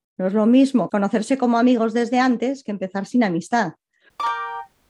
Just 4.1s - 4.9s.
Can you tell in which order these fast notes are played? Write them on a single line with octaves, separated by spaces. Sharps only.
D6 A#4 G5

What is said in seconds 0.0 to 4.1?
No es lo mismo conocerse como amigos desde antes que empezar sin amistad.